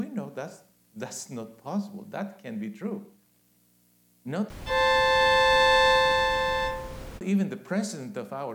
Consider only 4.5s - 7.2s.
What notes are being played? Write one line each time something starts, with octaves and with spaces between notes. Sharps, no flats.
C5 A5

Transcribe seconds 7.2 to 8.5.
even the president of our